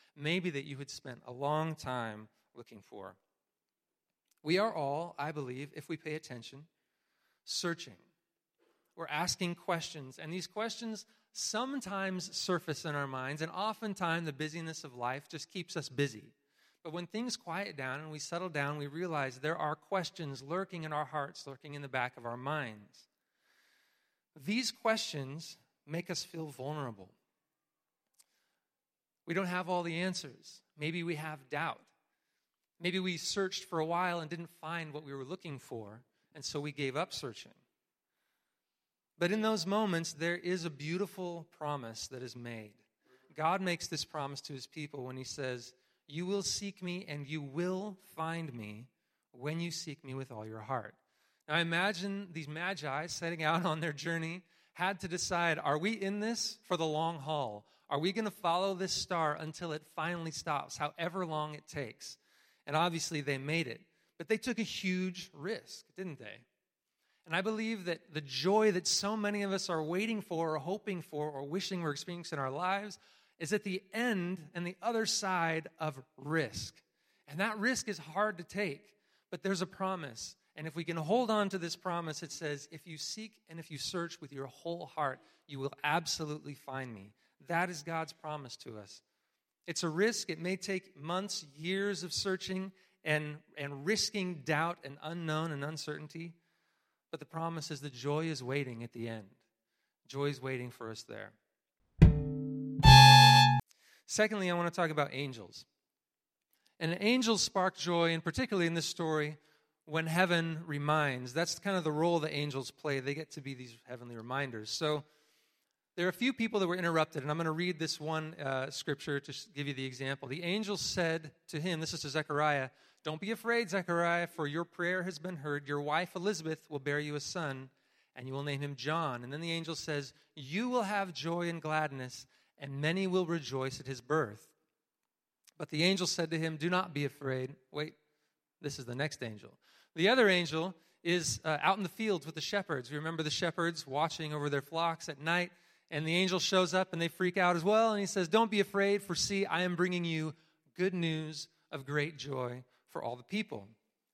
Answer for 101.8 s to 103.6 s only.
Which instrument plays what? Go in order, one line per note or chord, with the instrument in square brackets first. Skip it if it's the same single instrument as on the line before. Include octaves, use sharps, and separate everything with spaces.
[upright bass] D3 C4
[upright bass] C3 A#3 [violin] G#5 A5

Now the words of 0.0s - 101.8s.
Maybe that you had spent a long time looking for. We are all, I believe, if we pay attention, searching. We're asking questions, and these questions sometimes surface in our minds, and oftentimes the busyness of life just keeps us busy. But when things quiet down and we settle down, we realize there are questions lurking in our hearts, lurking in the back of our minds. These questions make us feel vulnerable. We don't have all the answers. Maybe we have doubt. Maybe we searched for a while and didn't find what we were looking for, and so we gave up searching. But in those moments, there is a beautiful promise that is made. God makes this promise to his people when he says, You will seek me and you will find me when you seek me with all your heart. Now, I imagine these magi setting out on their journey had to decide are we in this for the long haul? Are we going to follow this star until it finally stops, however long it takes? And obviously, they made it. But they took a huge risk, didn't they? And I believe that the joy that so many of us are waiting for, or hoping for, or wishing we're experiencing in our lives is at the end and the other side of risk. And that risk is hard to take, but there's a promise. And if we can hold on to this promise, it says, If you seek and if you search with your whole heart, you will absolutely find me. That is God's promise to us. It's a risk. It may take months, years of searching and, and risking doubt and unknown and uncertainty. But the promise is that joy is waiting at the end. Joy is waiting for us there.